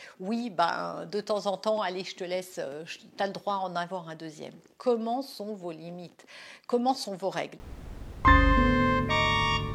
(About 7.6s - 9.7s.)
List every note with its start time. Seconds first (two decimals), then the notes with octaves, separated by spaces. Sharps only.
8.25 D1 G1 D2 C#4 C5 C6 D#6 A6
8.57 G#1 D2 D3 B3
9.09 D#5 A#5 C#6 D6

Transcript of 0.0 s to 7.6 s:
Oui, ben, de temps en temps, allez, je te laisse, euh, tu as le droit d'en avoir un deuxième. Comment sont vos limites? Comment sont vos règles?